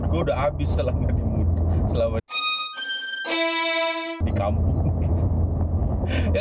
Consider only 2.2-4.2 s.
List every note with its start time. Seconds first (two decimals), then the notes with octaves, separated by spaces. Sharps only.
2.34 D#6
2.77 G6
3.28 E4